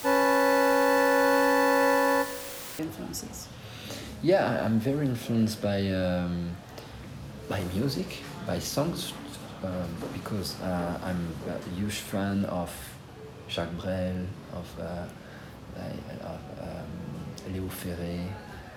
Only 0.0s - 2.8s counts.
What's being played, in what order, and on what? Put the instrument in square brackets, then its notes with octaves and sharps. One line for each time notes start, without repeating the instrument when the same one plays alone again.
[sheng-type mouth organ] C#4 B4 A5